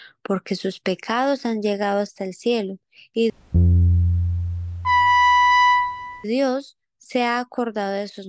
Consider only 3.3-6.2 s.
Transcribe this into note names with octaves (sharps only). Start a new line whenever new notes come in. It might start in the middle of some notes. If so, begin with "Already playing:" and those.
F2
B5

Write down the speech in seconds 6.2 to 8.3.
Dios se ha acordado de sus